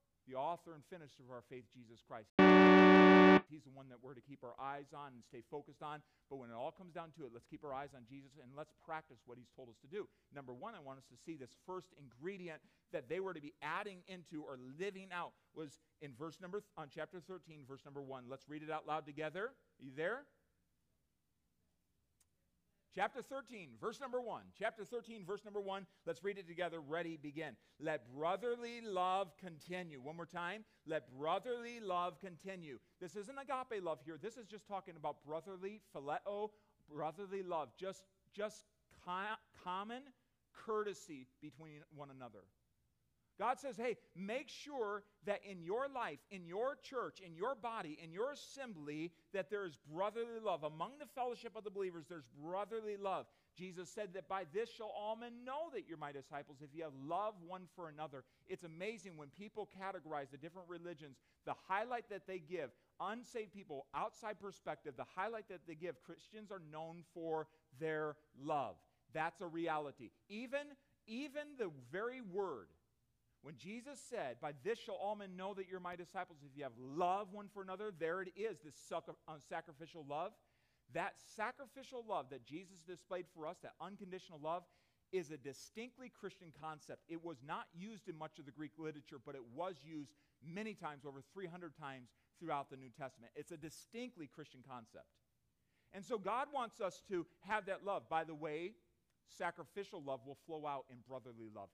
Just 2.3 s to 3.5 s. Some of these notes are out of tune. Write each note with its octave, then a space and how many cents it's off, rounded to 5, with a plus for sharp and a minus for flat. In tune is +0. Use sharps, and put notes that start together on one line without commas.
F#3 +25 D4 +0